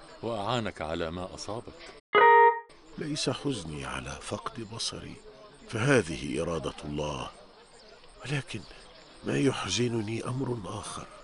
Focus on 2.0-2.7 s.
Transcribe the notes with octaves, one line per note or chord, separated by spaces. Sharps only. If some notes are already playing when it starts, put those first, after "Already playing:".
G#4 A#4 B4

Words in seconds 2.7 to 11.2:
ليس حزني على فقد بصري فهذه إرادة الله. ولكن ما يحزنني أمر آخر.